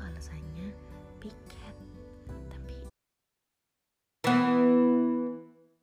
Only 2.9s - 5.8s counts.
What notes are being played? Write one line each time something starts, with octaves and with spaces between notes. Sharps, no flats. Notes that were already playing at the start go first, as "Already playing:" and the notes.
E3 B3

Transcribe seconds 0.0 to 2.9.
alasannya piket tapi